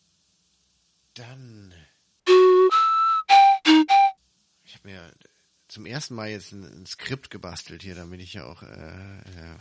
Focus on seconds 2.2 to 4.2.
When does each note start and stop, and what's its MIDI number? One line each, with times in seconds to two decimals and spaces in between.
2.28 2.69 66
2.71 3.20 88
3.29 3.51 79
3.66 3.81 63
3.89 4.05 79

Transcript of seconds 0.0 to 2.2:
Dann,